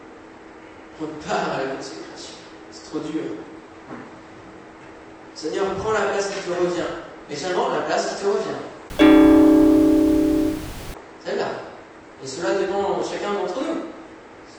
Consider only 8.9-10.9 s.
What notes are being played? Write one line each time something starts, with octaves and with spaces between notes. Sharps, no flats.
C#4 D#4 F#4 G#4 D5